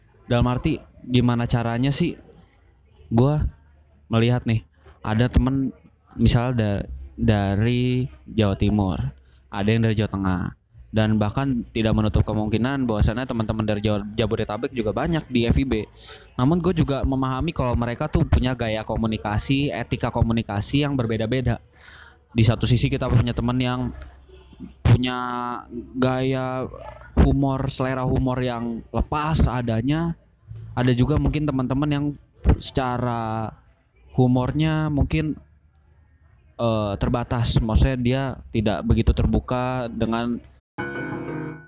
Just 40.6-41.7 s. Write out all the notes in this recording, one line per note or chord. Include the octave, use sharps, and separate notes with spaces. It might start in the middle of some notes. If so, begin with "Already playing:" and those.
C#2 F#6
C3 D#3 F#6
C#2
C3 D#3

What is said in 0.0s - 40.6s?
Dalam arti gimana caranya sih gue melihat nih ada temen misalnya da- dari Jawa Timur, ada yang dari Jawa Tengah, dan bahkan tidak menutup kemungkinan bahwasannya teman-teman dari Jabodetabek juga banyak di FIB. Namun gue juga memahami kalau mereka tuh punya gaya komunikasi, etika komunikasi yang berbeda-beda. Di satu sisi kita punya teman yang punya gaya humor, selera humor yang lepas adanya. Ada juga mungkin teman-teman yang secara humornya mungkin eh, terbatas. Maksudnya dia tidak begitu terbuka dengan